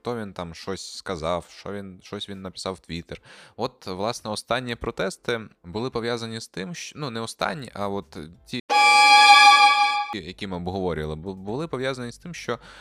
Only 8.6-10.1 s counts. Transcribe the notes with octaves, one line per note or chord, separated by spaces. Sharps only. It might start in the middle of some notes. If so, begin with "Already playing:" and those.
G#5 D6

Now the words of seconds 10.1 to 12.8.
які ми обговорювали, були пов'язані з тим, що